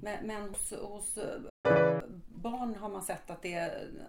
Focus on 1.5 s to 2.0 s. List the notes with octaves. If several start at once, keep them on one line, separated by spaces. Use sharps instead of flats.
C#3 B4 D5
E3
B4 D5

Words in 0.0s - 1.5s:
Men, men hos, hos,